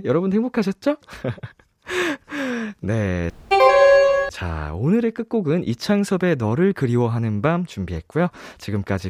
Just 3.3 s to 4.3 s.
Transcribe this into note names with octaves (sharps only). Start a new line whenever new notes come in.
G4
C5
C#5